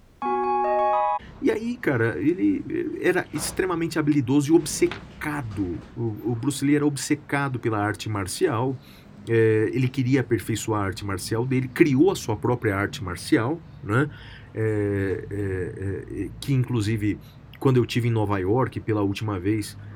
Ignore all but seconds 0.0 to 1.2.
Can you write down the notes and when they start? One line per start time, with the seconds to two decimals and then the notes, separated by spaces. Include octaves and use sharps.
0.22 B3 F#4 G#5 C#6
0.43 G#5 C#6
0.64 D#5 G#5
0.79 G#5 C#6
0.93 B5 D#6